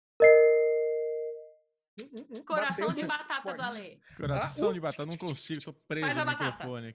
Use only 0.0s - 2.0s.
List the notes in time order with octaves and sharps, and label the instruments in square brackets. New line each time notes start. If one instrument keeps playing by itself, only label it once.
[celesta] A#4 D#5 C7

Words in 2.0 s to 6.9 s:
Hum, hum, Coração de batata forte. do Ale. Coração ah, de batata, não consigo, tô preso Faz no batata.